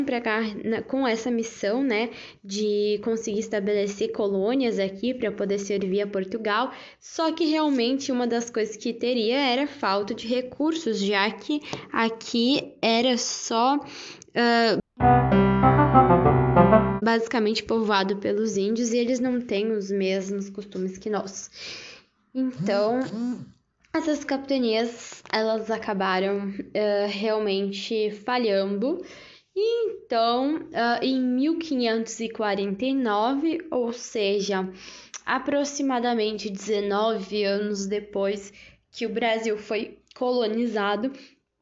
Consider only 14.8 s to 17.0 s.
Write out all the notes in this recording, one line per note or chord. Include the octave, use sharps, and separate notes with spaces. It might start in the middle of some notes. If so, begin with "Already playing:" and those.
C2 B3
G3
C2 C4
D4
B2 C4
F3
C2 D3
F3 G3
A3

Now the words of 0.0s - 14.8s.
para cá com essa missão, né, de conseguir estabelecer colônias aqui para poder servir a Portugal, só que realmente uma das coisas que teria era falta de recursos, já que aqui era só uh,